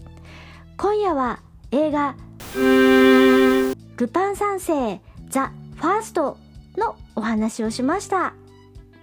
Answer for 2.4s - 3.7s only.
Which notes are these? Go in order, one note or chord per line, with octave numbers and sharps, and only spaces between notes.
C4 G4